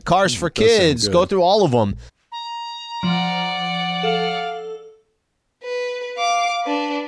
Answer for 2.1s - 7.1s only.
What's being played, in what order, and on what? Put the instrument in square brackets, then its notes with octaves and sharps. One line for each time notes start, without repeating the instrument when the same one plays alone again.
[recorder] A#5
[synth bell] F3 [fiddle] D5 F#5
[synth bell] A4 [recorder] F5
[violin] B4
F5 D6
D4 B4